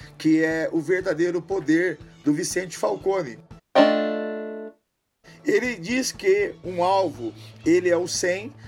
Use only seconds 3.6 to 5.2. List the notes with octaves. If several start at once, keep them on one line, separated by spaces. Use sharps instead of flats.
A3 D4 F4 D#5 G5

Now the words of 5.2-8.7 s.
Ele diz que um alvo, ele é o 100,